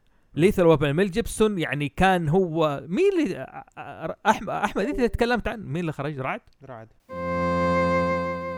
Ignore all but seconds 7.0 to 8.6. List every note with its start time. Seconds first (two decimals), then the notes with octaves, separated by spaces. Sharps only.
7.13 F2 C5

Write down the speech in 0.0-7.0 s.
Lethal Weapon ميل جيبسون يعني كان هو مين اللي احمد أحمد أنت اللي تكلمت عن مين اللي خرج؟ رعد؟ رعد.